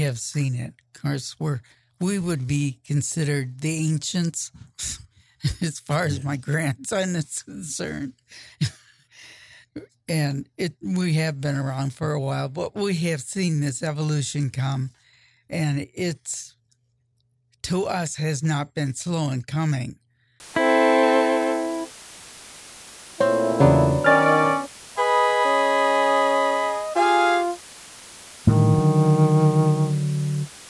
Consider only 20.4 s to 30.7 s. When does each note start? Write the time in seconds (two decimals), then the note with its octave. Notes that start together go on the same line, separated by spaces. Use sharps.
20.56 C4 E4 A4
23.20 A#2 A3 C4 E4 C#5
23.60 E2 C#3 F#3 B3 D4
24.04 D#3 C#4 D5 F6 A6
24.98 G#4 B4 D#5 B5
25.45 C#4
26.96 F4 G4 G#4 F5 G#5
28.47 A2 D3 D#3 G3
28.74 D3 F#3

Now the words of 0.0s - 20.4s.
have seen it. Of course, we're we would be considered the ancients as far as my grandson is concerned. and it we have been around for a while, but we have seen this evolution come and it's to us has not been slow in coming.